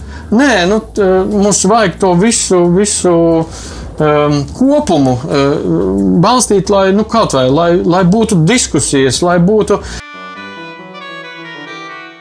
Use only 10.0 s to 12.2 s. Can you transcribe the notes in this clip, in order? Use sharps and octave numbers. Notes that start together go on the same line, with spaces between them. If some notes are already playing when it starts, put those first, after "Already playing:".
Already playing: D4
F#2
G2 B4
E3
F#3
D5
C#5
E3
B4
E3
A#4
D3
E3 G4
F#4